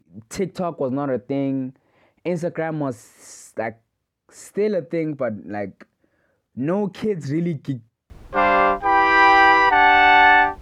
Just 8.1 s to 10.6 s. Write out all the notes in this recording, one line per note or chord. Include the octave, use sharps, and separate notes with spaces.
G3 D4 G4 C5 F5
E4 G4 B4 G5 B5
D4 G4 F#5 A5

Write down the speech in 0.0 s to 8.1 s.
TikTok was not a thing. Instagram was like still a thing, but like no kids really g-